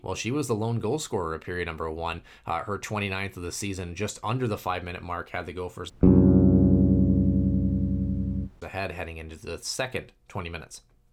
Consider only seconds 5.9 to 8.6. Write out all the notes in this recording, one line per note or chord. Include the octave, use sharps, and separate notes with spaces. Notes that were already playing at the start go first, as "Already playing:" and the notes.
C2 F#2